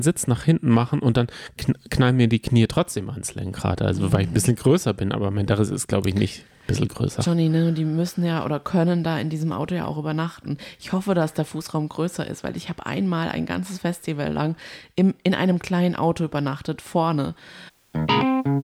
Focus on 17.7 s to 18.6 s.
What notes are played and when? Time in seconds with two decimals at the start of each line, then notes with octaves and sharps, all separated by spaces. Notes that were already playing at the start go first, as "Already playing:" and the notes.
17.95 D#2
18.09 C#2 A#2 G#4 A#5 B5
18.22 C4
18.45 C#3